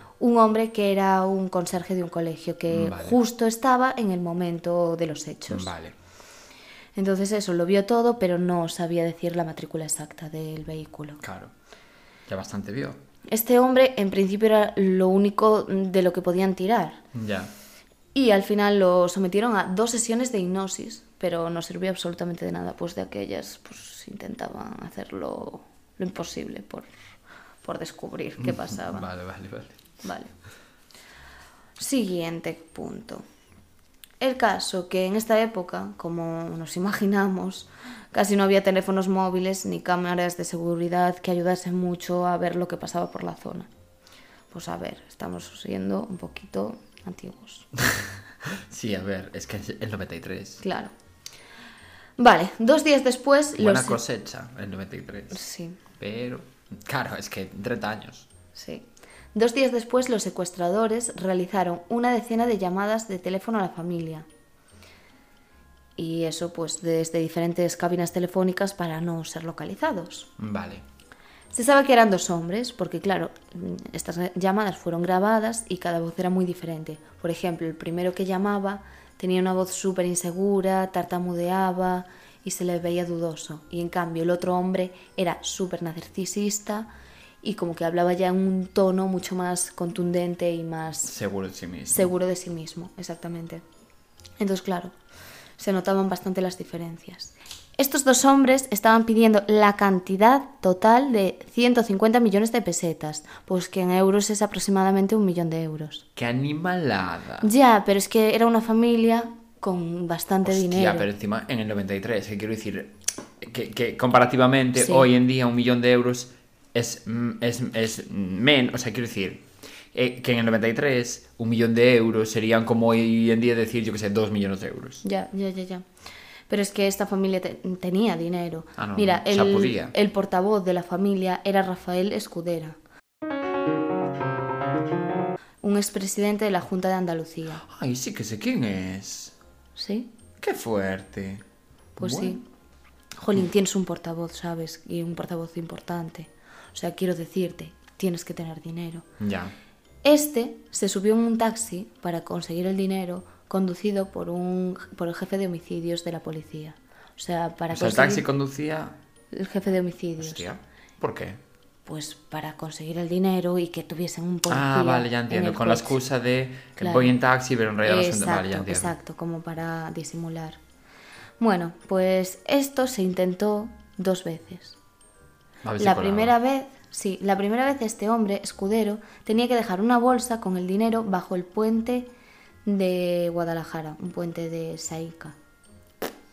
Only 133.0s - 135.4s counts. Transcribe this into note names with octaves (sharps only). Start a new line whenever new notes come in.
D#4
C#4
F#4
C#4
D#3
D#3
F#3
C#3
C3
C3
C3
C#3
D#3
F3
F#3
F3